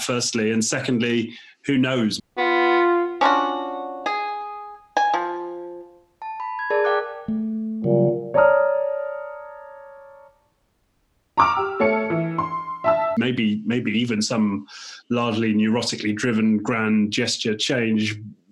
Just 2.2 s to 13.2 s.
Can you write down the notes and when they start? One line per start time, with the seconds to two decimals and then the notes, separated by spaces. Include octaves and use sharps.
2.38 B3 F4
3.21 C#4 D4 F4 F#4
4.06 G#4
4.97 G#5
5.14 F3
6.22 A5
6.40 B5
6.59 G#6
6.70 G#4 A#4 D5 A5
6.84 A#4 F5 G5 D6 F#6
7.28 A3
7.84 A#2 C#3 F#3 G3
8.34 C#5 D5 A5 A#5 D#6 F6
11.37 A#5 C#6 D6 E6 F6
11.57 G4
11.80 A3 C#5 A5 C#7
12.10 E3
12.38 C6
12.84 E5 A5 E6